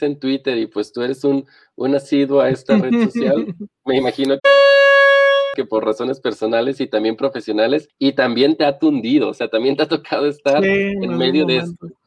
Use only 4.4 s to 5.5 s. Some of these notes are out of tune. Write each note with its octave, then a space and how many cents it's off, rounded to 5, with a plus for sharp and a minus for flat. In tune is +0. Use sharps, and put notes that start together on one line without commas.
C#5 +5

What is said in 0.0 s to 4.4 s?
en Twitter y pues tú eres un, un asiduo a esta red social, me imagino